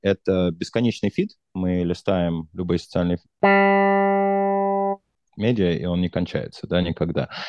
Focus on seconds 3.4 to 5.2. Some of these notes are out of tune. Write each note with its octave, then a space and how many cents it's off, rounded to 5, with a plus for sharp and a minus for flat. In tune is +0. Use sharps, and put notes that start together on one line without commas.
G3 +10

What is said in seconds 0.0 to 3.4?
Это бесконечный фид. Мы листаем любые социальные